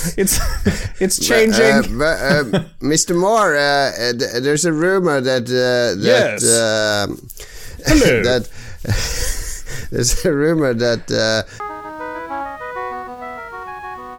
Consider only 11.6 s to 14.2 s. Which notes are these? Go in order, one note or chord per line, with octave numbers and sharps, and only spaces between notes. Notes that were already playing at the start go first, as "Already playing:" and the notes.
Already playing: G#4
D#4
D#4
B4
E4
C#4
D#5
B4
F#4
B3
B3
E5
A#4
F#4
G#5
F#4
B3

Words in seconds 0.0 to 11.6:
It's it's changing. Uh, but, uh, Mr. Moore, uh, uh, th- there's a rumor that uh, that Yes. um, Hello. that there's a rumor that uh,